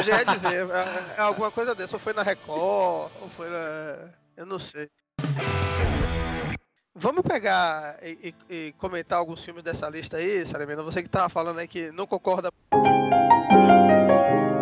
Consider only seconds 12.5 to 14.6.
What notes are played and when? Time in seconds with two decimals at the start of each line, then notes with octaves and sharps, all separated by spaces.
12.72 C#3 G#3 C4 G4 G#5
12.85 G5
13.12 F5
13.30 A#5
13.50 G2 G3 C4 F4 G#4 G5
13.69 F5
13.89 D#5
14.09 C#5
14.28 C3 D#3 G#3